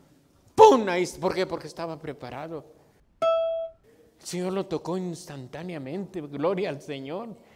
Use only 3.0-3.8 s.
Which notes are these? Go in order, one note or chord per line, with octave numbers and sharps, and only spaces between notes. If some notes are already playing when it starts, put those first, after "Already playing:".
E5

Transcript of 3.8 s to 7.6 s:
El Señor lo tocó instantáneamente, gloria al Señor.